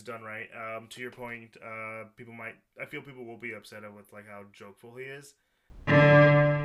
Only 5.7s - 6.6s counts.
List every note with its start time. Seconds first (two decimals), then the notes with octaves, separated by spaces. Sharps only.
5.87 D3